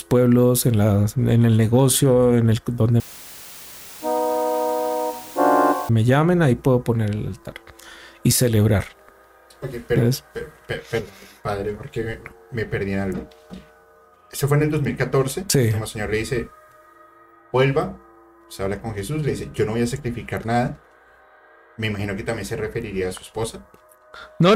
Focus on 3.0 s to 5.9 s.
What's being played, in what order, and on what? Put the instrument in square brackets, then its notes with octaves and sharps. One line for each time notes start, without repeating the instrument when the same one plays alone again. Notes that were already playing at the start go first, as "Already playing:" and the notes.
[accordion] B3 D#4
D#3 C#4 D4 F4 F#4 C5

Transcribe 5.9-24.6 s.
me llamen, ahí puedo poner el altar y celebrar. Oye, pero, padre, porque me, perdí en algo. Eso fue en el 2014. Sí. Como el Señor le dice, vuelva, se habla con Jesús, le dice, yo no voy a sacrificar nada. Me imagino que también se referiría a su esposa. No,